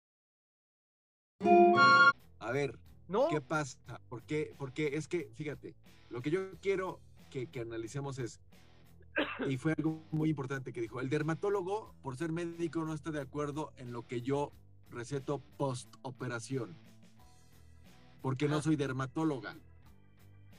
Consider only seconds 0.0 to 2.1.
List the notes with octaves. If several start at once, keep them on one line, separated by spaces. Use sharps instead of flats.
G3 G#3 F4
C3 C#6 F6